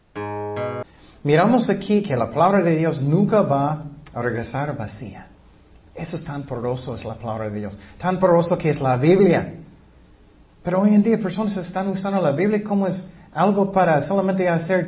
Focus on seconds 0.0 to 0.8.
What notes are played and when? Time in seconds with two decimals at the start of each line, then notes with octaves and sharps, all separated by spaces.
0.16 G#2
0.56 B2